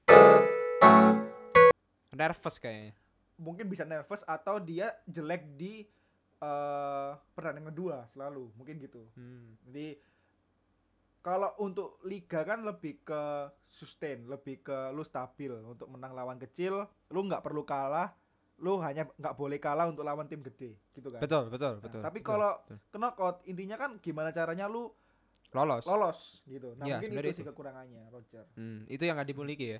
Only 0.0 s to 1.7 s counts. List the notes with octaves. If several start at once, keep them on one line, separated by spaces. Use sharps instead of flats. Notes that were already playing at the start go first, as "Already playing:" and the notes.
F#2 D3 F3 G#3 A4 B4
A2 F#3 A3 C#4
B4 C#5